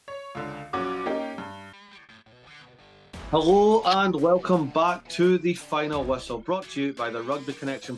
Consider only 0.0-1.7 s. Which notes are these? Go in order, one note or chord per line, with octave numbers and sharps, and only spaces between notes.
C#5
C#2 D3
A#1 F#3 C#4 F#4 D6
A#3 C#4 D#4 G4
G2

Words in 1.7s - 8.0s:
Hello and welcome back to the final whistle, brought to you by the Rugby Connection